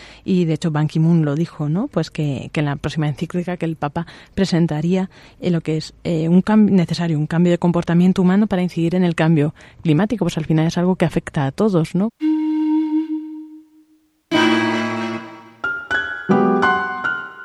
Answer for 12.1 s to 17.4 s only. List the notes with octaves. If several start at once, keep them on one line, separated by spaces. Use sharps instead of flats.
D#4
A2 D#4 E4
F6
F#6 G#6
F#3 G#3 B3 G4
F#5 C6 F#6
F6 F#6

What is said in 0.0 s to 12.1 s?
y de hecho Ban Ki-moon lo dijo, ¿no? Pues que, que, en la próxima encíclica que el Papa presentaría eh, lo que es eh, un cambio necesario, un cambio de comportamiento humano para incidir en el cambio climático. Pues al final es algo que afecta a todos, ¿no?